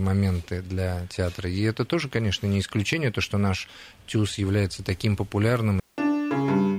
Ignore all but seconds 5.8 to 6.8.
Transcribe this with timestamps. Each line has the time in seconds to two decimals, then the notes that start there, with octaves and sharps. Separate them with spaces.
5.98 D4
6.31 C#3
6.48 G2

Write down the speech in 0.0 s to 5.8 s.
моменты для театра. И это тоже, конечно, не исключение, то, что наш ТЮЗ является таким популярным